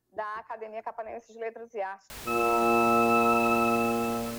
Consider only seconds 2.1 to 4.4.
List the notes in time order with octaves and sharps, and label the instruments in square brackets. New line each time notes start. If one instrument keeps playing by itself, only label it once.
[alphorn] A#2 [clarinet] E6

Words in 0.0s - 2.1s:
da Academia Capanense de Letras e Artes.